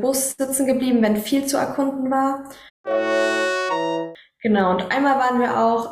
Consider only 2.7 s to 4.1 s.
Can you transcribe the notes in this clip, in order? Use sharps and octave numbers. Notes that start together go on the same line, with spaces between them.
A2 F#4 C#5 E5
E3 A#5